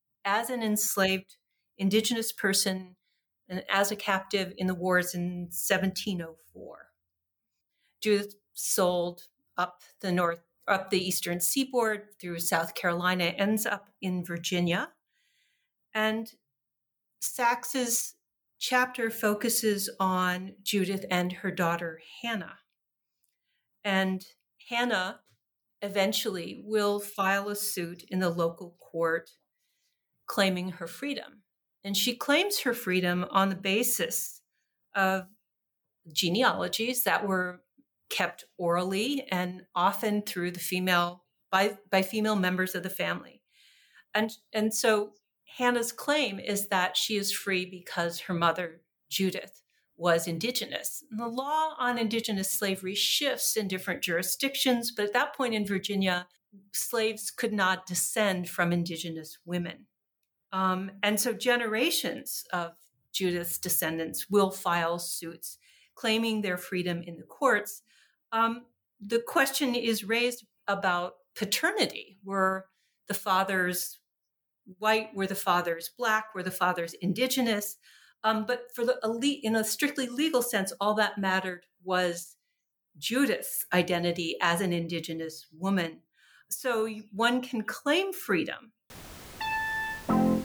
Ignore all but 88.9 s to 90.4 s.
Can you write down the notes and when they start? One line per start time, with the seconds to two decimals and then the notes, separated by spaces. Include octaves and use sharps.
89.41 A5
90.09 F1 C4